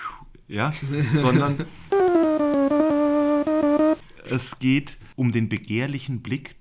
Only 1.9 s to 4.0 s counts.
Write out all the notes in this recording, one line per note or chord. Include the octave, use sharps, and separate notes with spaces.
G4
F#4
F4
E4
D#4
D4
C#4
D4
D#4
D4
D#4
D4
D#4